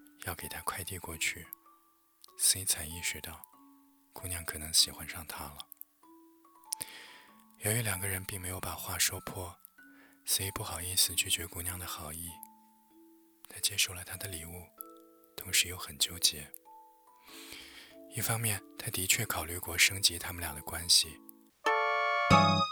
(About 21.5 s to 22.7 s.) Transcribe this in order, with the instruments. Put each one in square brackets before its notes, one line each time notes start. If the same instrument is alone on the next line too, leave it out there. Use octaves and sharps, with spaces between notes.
[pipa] A4 [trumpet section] D5 F5 C#6
[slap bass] G2 E3 F#3 [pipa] C#5 E5 G#5 [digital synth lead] D#6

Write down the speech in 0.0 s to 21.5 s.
要给他快递过去。C 才意识到，姑娘可能喜欢上他了。由于两个人并没有把话说破，C 不好意思拒绝姑娘的好意。他接受了她的礼物，同时又很纠结。一方面，他的确考虑过升级他们俩的关系，